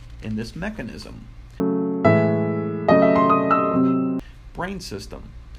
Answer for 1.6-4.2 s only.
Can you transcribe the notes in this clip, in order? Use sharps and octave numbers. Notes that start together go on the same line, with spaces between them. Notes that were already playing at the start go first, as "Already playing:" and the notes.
Already playing: C#3 F#3 A3
A2 E3 G#3 E5
C#3 F#3 A3 D#5
E5
C6
D#6
E6
C3 F#3 C4